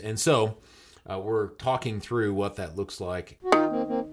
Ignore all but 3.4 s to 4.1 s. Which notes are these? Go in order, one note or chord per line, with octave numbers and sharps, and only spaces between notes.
F#4
D#3 D#4 F4
A#3 C4
A#3 C4